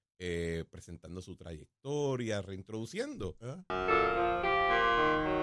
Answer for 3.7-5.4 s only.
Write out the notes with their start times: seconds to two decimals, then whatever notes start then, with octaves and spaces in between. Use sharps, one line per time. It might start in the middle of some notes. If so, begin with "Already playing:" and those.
Already playing: F#2
3.87 A#2 A4
4.15 F3
4.42 F3 G4
4.70 A#2
4.97 D#3
5.24 F#3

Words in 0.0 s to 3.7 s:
eh, presentando su trayectoria, reintroduciendo ¿Ah?